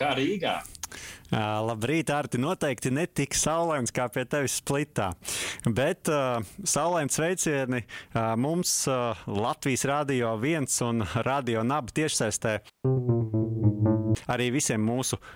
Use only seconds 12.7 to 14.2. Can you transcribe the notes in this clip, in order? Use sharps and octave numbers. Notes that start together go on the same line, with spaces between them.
C3
B2
A#2
A2
A2
A#2
G#2
A2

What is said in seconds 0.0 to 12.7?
Kā Rīgā? Uh, labrīt, Arti. Noteikti ne tik saulains kā pie tevis splitā. Bet uh, saulains sveicieni uh, mums uh, Latvijas Rādio 1 un Radio Naba tiešsaistē